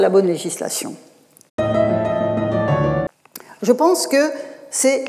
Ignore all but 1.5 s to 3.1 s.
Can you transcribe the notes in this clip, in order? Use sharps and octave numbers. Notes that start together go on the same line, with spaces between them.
A2 D#5
A2 E5
F3
F3 D#5
A2
A2 D#5
F3 D5
D2 C#5
E3 D5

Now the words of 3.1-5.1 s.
Je pense que c'est